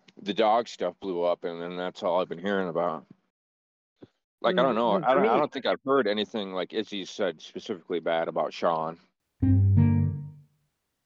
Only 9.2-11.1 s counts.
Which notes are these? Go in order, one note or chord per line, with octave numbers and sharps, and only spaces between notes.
G2 C4
D3 A#3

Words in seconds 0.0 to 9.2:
the dog stuff blew up, and then that's all I've been hearing about. Like I don't know, Mm, I don't, for I don't think I've heard anything like Izzy said specifically bad about Sean.